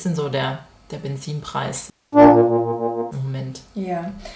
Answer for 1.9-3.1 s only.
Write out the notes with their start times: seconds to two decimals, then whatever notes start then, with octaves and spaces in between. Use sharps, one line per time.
2.15 A#2 D4
2.30 A#2
2.45 A#2
2.60 A#2
2.75 A#2
2.91 A#2